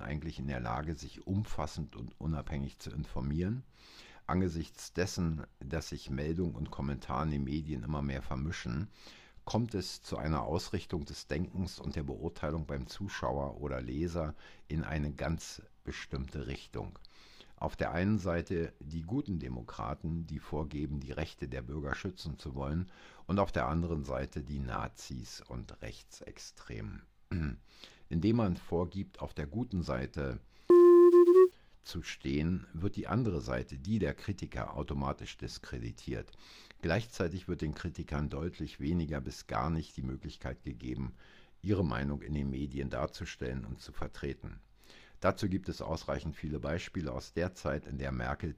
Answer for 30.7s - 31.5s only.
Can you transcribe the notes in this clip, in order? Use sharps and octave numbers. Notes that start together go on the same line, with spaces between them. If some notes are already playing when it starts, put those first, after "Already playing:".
Already playing: F4
F4
F4
F#4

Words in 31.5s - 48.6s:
zu stehen, wird die andere Seite, die der Kritiker, automatisch diskreditiert. Gleichzeitig wird den Kritikern deutlich weniger bis gar nicht die Möglichkeit gegeben, ihre Meinung in den Medien darzustellen und zu vertreten. Dazu gibt es ausreichend viele Beispiele aus der Zeit, in der Merkel